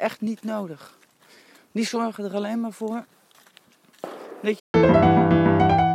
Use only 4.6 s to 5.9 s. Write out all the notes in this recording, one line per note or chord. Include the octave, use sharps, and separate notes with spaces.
E3 A4
C5
G2 E5
E3 F#5
G2
E3
G2
E3 F#5
G5
F#5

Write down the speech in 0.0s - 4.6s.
echt niet nodig. Die zorgen er alleen maar voor dat